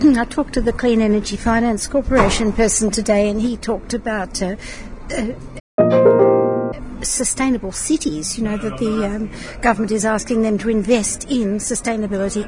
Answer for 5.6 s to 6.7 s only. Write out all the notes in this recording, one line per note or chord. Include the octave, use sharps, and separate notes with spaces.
A#2 F3 A#3 D#5
C5
A#4
G4 C5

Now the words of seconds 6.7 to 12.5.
sustainable cities, you know, that the um, government is asking them to invest in sustainability